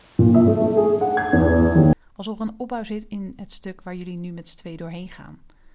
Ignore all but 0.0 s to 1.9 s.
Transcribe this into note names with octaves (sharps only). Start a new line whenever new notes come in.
A#2
E5
A3
A3
G#4
F#5
G#6
E2
D#2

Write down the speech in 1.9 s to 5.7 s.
Alsof er een opbouw zit in het stuk waar jullie nu met z'n twee doorheen gaan.